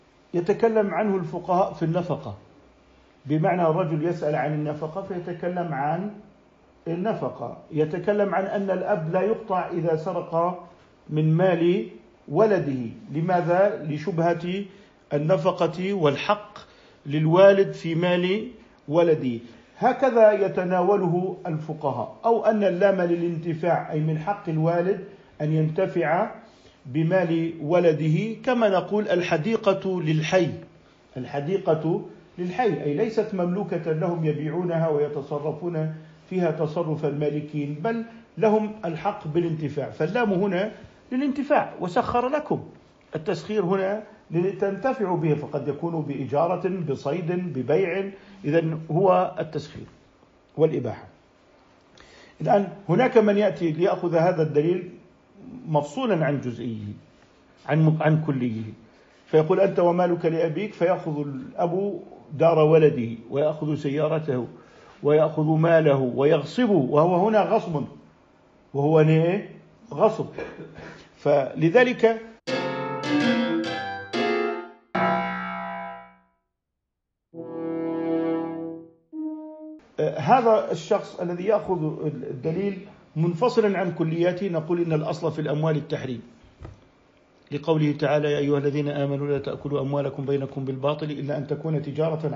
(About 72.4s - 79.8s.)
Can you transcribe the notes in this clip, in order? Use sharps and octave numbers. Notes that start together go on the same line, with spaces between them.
D2 C#3 F#3 C4 A4
D3 F#3 D4
E3 A#3 C4
G2 C5 G5
A#3 C4 F4 F#4 G#4 A4
B1
G2 B2 E3
D#4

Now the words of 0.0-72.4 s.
يتكلم عنه الفقهاء في النفقة. بمعنى الرجل يسأل عن النفقة فيتكلم عن النفقة. يتكلم عن أن الأب لا يقطع إذا سرق من مال ولده. لماذا؟ لشبهة النفقة والحق للوالد في مال ولده هكذا يتناوله الفقهاء. أو أن اللام للانتفاع أي من حق الوالد أن ينتفع بمال ولده كما نقول الحديقة للحي. الحديقة للحي أي ليست مملوكة لهم يبيعونها ويتصرفون فيها تصرف المالكين بل لهم الحق بالانتفاع. فاللام هنا للانتفاع وسخر لكم. التسخير هنا لتنتفعوا به فقد يكون بإجارة بصيد ببيع. إذا هو التسخير والإباحة. الآن هناك من يأتي ليأخذ هذا الدليل مفصولا عن جزئيه عن عن كليه. فيقول أنت ومالك لأبيك فيأخذ الأب دار ولده ويأخذ سيارته ويأخذ ماله ويغصبه وهو هنا غصب. وهو غصب. فلذلك